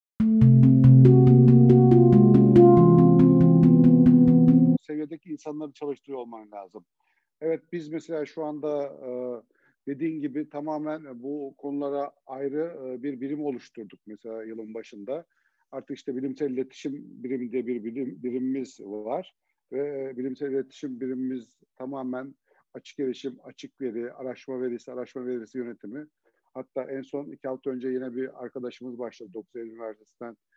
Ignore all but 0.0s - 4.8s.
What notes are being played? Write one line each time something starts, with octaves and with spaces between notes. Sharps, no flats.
A3
C3
C4
C3
F#4
A#3
A#3
F#4
F4
G#3
C#4
F4
E3
C4
C4
E3
B3
B3
B3
E3
C4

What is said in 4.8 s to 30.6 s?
seviyedeki insanları çalıştırıyor olman lazım. Evet biz mesela şu anda e, dediğin gibi tamamen bu konulara ayrı e, bir birim oluşturduk mesela yılın başında. Artık işte bilimsel iletişim birimi diye bir bilim, birimimiz var. Ve bilimsel iletişim birimimiz tamamen açık erişim, açık veri, araştırma verisi, araştırma verisi yönetimi. Hatta en son iki hafta önce yine bir arkadaşımız başladı 9 Eylül Üniversitesi'nden